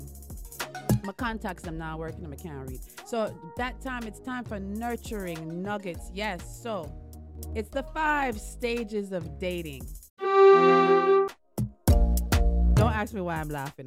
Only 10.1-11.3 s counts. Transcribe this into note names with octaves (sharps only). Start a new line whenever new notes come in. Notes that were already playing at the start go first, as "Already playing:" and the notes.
G4
F3 C4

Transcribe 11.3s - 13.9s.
Don't ask me why I'm laughing.